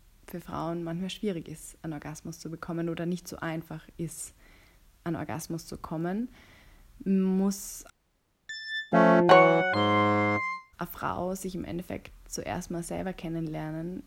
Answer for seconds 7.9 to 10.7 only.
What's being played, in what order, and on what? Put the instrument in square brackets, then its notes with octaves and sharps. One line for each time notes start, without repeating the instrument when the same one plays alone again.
[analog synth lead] A6
[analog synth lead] F3 [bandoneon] A3 C#4
[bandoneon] E3 [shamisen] F#3 C#5 [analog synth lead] F#5
[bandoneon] G#2 [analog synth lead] C6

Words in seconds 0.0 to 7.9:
für Frauen manchmal schwierig ist, einen Orgasmus zu bekommen oder nicht so einfach ist, an Orgasmus zu kommen, muss